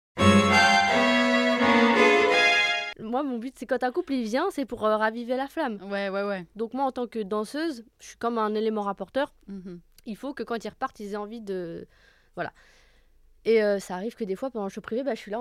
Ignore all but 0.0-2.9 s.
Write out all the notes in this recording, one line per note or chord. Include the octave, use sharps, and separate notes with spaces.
G2 F3 G#3 C#5 E6
F5 G5 A5 C6 G6
B3 C#5 E5
A#3 B3 C#4 D4
D4 F4 G#4 A4 B4
D#5 F5 G#5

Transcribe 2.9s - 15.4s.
Moi, mon but, c'est quand un couple il vient, c'est pour euh, raviver la flamme. Ouais, ouais, ouais. Donc, moi, en tant que danseuse, je suis comme un élément rapporteur. Mhm. il faut que quand ils repartent, ils aient envie de. Voilà. Et euh, ça arrive que des fois, pendant le show privé, bah, je suis là